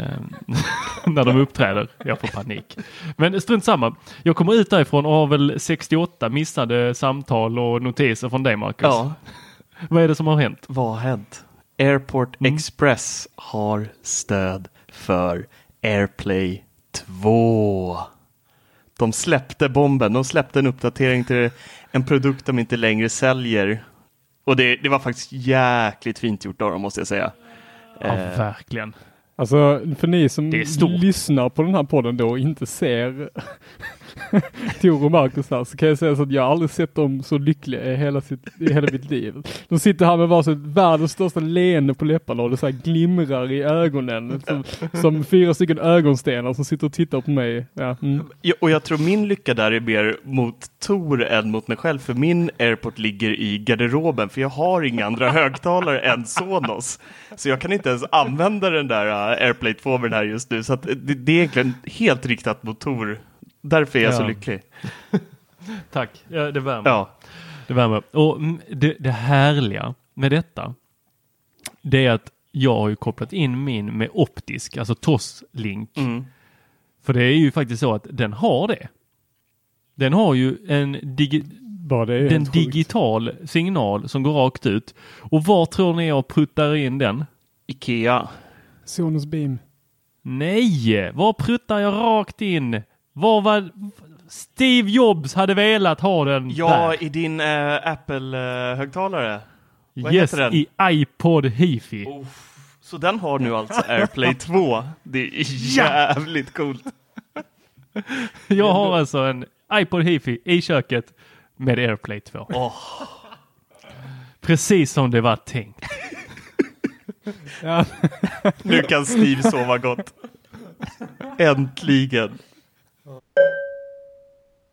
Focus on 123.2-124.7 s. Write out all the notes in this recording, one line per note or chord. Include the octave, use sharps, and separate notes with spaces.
C#5